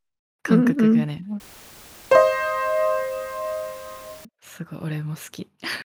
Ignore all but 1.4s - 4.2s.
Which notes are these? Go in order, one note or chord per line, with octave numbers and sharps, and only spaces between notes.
C5 D#5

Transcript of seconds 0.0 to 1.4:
感覚がね、